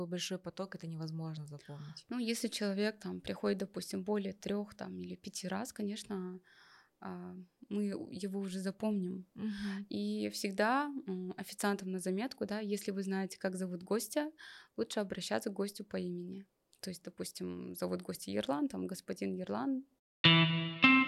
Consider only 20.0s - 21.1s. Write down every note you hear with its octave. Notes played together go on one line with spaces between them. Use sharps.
E3
C4